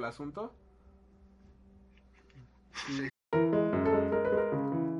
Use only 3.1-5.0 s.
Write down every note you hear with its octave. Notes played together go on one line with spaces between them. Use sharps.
E3 A#4
G#3
F#2
A4
G#3
G#3 A#4
B4
G#3
A#4
C#3
E3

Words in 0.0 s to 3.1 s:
asunto. Sí,